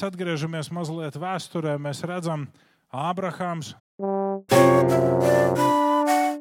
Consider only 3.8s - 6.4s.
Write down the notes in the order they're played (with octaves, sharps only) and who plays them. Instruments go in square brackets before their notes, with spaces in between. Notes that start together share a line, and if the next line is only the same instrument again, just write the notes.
[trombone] G3
[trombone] F#2 [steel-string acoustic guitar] C3 F3 [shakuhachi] C#5
[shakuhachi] E5
D5
[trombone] D4 [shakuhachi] B5
[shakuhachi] F#5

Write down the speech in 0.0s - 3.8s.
atgriežamies mazliet vēsturē, mēs redzam, ka Ābrahāms